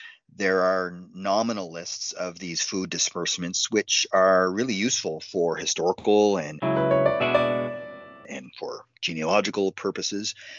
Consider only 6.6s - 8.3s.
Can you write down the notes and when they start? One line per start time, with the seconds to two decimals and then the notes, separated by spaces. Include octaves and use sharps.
6.62 C#2 C#3 F#3 E4
6.77 B4
6.91 C#5
7.06 D5
7.20 B2 G#3 D4 F#4 E5
7.34 D5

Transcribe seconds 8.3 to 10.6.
and for genealogical purposes.